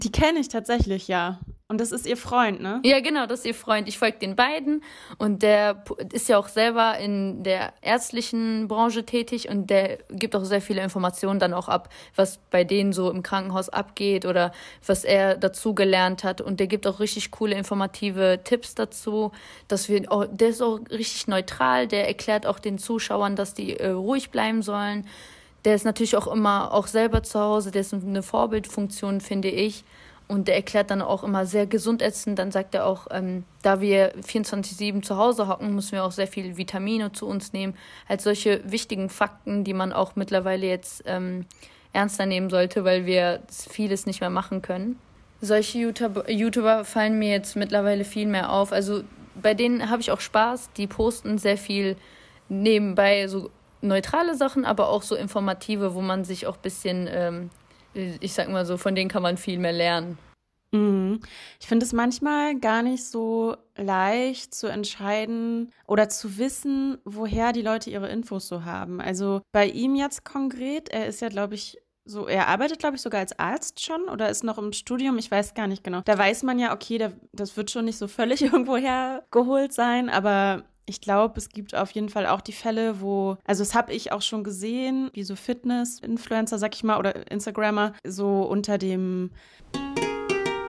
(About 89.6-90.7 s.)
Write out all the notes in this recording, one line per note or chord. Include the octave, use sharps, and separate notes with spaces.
C#4
A#4
G#4
G4
A#4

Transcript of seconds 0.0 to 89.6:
Die kenne ich tatsächlich, ja. Und das ist ihr Freund, ne? Ja, genau, das ist ihr Freund. Ich folge den beiden und der ist ja auch selber in der ärztlichen Branche tätig und der gibt auch sehr viele Informationen dann auch ab, was bei denen so im Krankenhaus abgeht oder was er dazu gelernt hat. Und der gibt auch richtig coole informative Tipps dazu, dass wir, der ist auch richtig neutral, der erklärt auch den Zuschauern, dass die äh, ruhig bleiben sollen. Der ist natürlich auch immer auch selber zu Hause, der ist eine Vorbildfunktion, finde ich. Und der erklärt dann auch immer sehr gesund essen. Dann sagt er auch, ähm, da wir 24-7 zu Hause hocken, müssen wir auch sehr viel Vitamine zu uns nehmen. Als solche wichtigen Fakten, die man auch mittlerweile jetzt ähm, ernster nehmen sollte, weil wir vieles nicht mehr machen können. Solche YouTuber, YouTuber fallen mir jetzt mittlerweile viel mehr auf. Also bei denen habe ich auch Spaß. Die posten sehr viel nebenbei so neutrale Sachen, aber auch so informative, wo man sich auch bisschen ähm, ich sag mal so, von denen kann man viel mehr lernen. Mhm. Ich finde es manchmal gar nicht so leicht zu entscheiden oder zu wissen, woher die Leute ihre Infos so haben. Also bei ihm jetzt konkret, er ist ja, glaube ich, so, er arbeitet, glaube ich, sogar als Arzt schon oder ist noch im Studium, ich weiß gar nicht genau. Da weiß man ja, okay, da, das wird schon nicht so völlig irgendwo hergeholt sein, aber ich glaube, es gibt auf jeden Fall auch die Fälle, wo, also das habe ich auch schon gesehen, wie so Fitness-Influencer, sag ich mal, oder Instagrammer, so unter dem